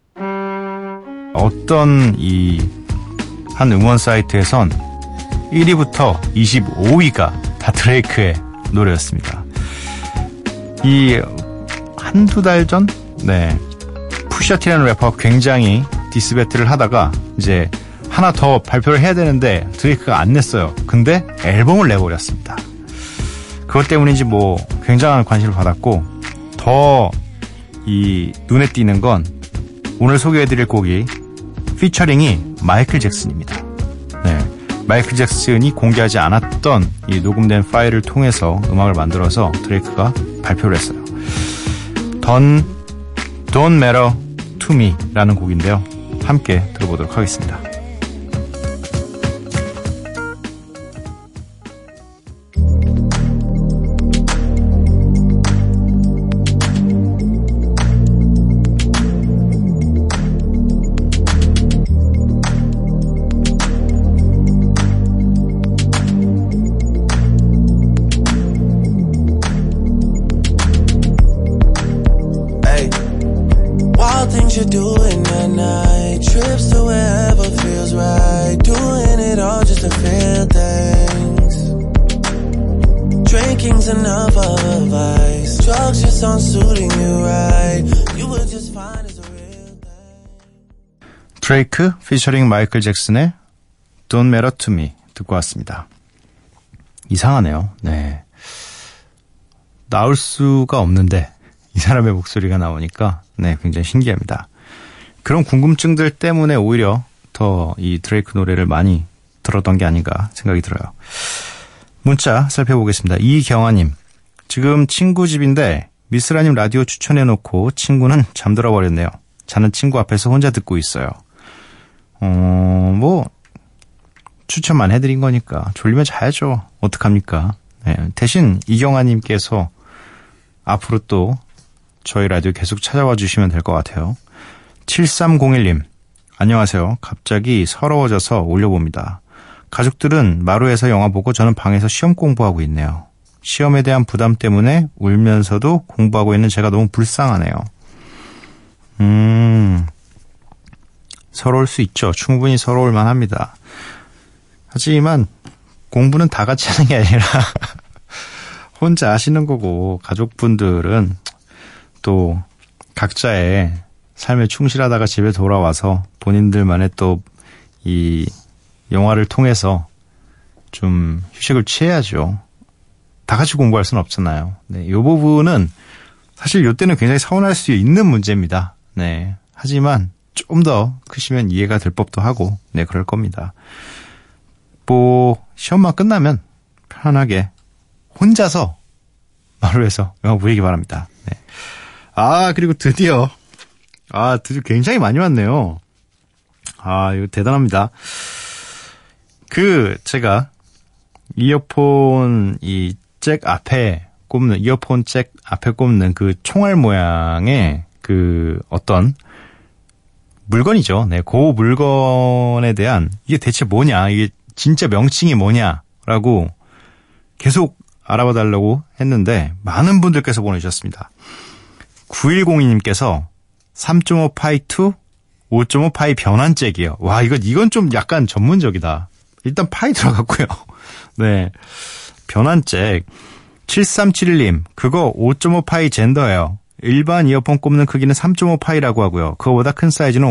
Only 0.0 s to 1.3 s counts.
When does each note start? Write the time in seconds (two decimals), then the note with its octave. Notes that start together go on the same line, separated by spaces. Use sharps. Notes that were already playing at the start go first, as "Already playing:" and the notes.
0.18 G3
1.03 C#4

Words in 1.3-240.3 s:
어떤 이한 음원 사이트에선 1위부터 25위가 다 드레이크의 노래였습니다. 이 한두 달 전? 네. Pusha T라는 래퍼가 굉장히 diss battle을 하다가 이제 하나 더 발표를 해야 되는데 드레이크가 안 냈어요. 근데 앨범을 내버렸습니다. 그것 때문인지 뭐 굉장한 관심을 받았고 더이 눈에 띄는 건 오늘 소개해드릴 곡이 피처링이 마이클 잭슨입니다. 네. 마이클 잭슨이 공개하지 않았던 이 녹음된 파일을 통해서 음악을 만들어서 드레이크가 발표를 했어요. Don't, Don't Matter to Me 라는 곡인데요. 함께 들어보도록 하겠습니다. Drinking's enough of a vice. Drugs just aren't suiting you right. You were just fine as a real 드레이크 피처링 마이클 잭슨의 Don't Matter to Me 듣고 왔습니다. 이상하네요. 네. 나올 수가 없는데 이 사람의 목소리가 나오니까 네, 굉장히 신기합니다. 그런 궁금증들 때문에 오히려 더이 드레이크 노래를 많이 들었던 게 아닌가 생각이 들어요. 문자 살펴보겠습니다. 이경아님, 지금 친구 집인데 미스라님 라디오 추천해놓고 친구는 잠들어 버렸네요. 자는 친구 앞에서 혼자 듣고 있어요. 어, 뭐 추천만 해드린 거니까 졸리면 자야죠. 어떡합니까? 네, 대신 이경아님께서 앞으로 또 저희 라디오 계속 찾아와 주시면 될것 같아요. 7301님, 안녕하세요. 갑자기 서러워져서 올려봅니다. 가족들은 마루에서 영화 보고 저는 방에서 시험 공부하고 있네요. 시험에 대한 부담 때문에 울면서도 공부하고 있는 제가 너무 불쌍하네요. 음, 서러울 수 있죠. 충분히 서러울 만합니다. 하지만 공부는 다 같이 하는 게 아니라 혼자 하시는 거고 가족분들은 또 각자의 삶에 충실하다가 집에 돌아와서 본인들만의 또이 영화를 통해서 좀 휴식을 취해야죠. 다 같이 공부할 수는 없잖아요. 네, 이 부분은 사실 이때는 굉장히 서운할 수 있는 문제입니다. 네. 하지만 좀더 크시면 이해가 될 법도 하고, 네, 그럴 겁니다. 뭐, 시험만 끝나면 편안하게 혼자서 마루에서 영화 보시기 바랍니다. 네. 아, 그리고 드디어, 아, 드디어 굉장히 많이 왔네요. 아, 이거 대단합니다. 그, 제가, 이어폰, 이, 잭 앞에 꼽는, 이어폰 잭 앞에 꼽는 그 총알 모양의 그 어떤 물건이죠. 네, 그 물건에 대한 이게 대체 뭐냐, 이게 진짜 명칭이 뭐냐라고 계속 알아봐 달라고 했는데 많은 분들께서 보내주셨습니다. 9102님께서 3.5 파이 2, 5.5 파이 변환잭이요. 와, 이건, 이건 좀 약간 전문적이다. 일단 파이 들어갔고요. 네. 변환잭. 7371님, 그거 5.5 파이 젠더예요. 일반 이어폰 꼽는 크기는 3.5 파이라고 하고요. 그거보다 큰 사이즈는